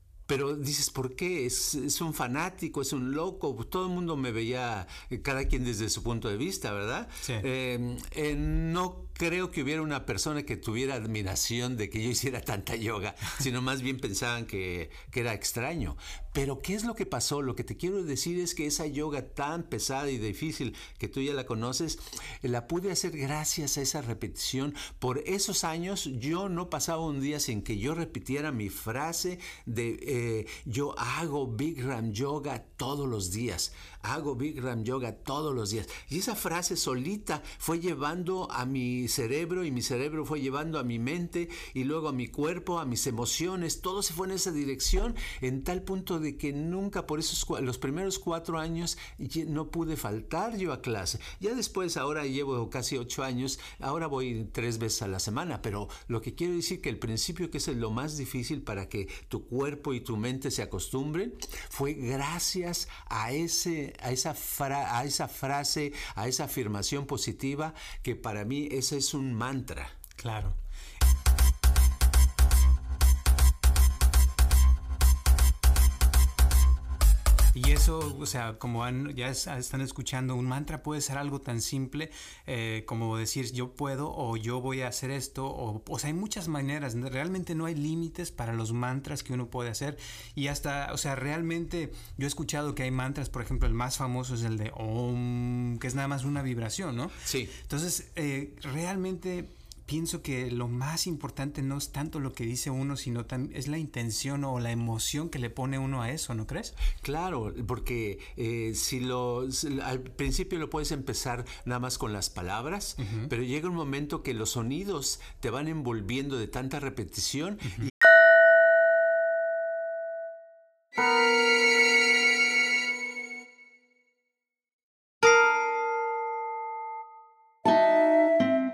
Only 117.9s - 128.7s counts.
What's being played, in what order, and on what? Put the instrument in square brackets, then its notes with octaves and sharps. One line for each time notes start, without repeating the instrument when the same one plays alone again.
[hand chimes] E5 F#6 A#6
[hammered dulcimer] B3 A#4 [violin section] F6 B6 D7 [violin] C#7
[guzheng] A#4 [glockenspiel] A5 D#6 C7
[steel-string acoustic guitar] D#4 F#4 A5 [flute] E5
[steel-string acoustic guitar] C4